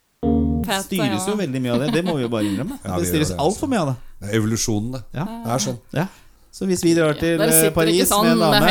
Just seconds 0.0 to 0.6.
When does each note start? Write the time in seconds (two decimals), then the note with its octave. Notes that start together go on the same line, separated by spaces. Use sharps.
0.23 D#2 C#3 A#3